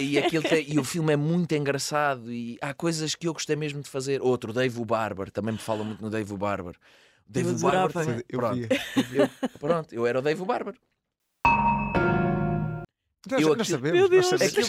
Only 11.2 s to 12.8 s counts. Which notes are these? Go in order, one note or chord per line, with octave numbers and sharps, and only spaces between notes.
F#1 A2 G#3 A#5
G#1 A#2 D3 F#3 F4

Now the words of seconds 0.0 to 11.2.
e, aquilo tem- e o filme é muito engraçado e há coisas que eu gostei mesmo de fazer. Outro, Dave o Barber, também me fala muito no Dave o Barber. O Dave Eu o Barber adorava. também. Eu Pronto, eu, pronto, eu era o Dave o Barber.